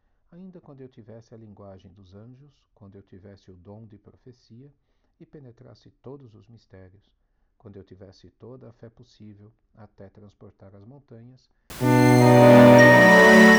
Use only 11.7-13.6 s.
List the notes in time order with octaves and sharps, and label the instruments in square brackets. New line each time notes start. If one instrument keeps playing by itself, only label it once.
[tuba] B2 [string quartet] D4 [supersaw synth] C7
[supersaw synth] G#3 B3 D4 [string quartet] D#4 D5
[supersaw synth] F#3 A3 B5 [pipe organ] A#6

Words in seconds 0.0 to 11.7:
Ainda quando eu tivesse a linguagem dos anjos, quando eu tivesse o dom de profecia e penetrasse todos os mistérios, quando eu tivesse toda a fé possível até transportar as montanhas,